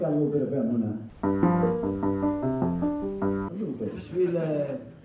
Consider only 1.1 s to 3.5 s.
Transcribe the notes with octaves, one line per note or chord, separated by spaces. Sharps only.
G2
F3
A#3
G2
G2
D4
C3
F2
D4
G3
G2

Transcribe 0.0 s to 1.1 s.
got a little bit of emunah,